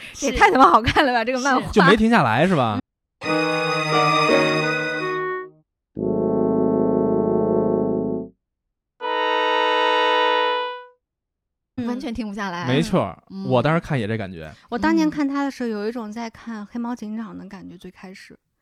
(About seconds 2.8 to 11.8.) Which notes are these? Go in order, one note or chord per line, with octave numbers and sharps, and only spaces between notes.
D#3 E3 D#6
A#4 D5 F#5 D6
A#3 C#4 F#4 C#5
B4
F#4
G#1 F#3 A3 C4
D#4 A4 B4 A#5